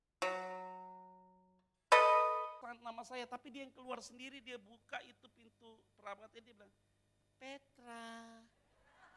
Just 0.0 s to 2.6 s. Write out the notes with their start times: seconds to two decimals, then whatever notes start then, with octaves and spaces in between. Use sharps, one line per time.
0.22 F#3
1.92 A4 B4 D#5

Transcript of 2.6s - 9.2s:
nama saya, tapi dia yang keluar sendiri, dia buka itu pintu perawatnya, dia bilang, Petra.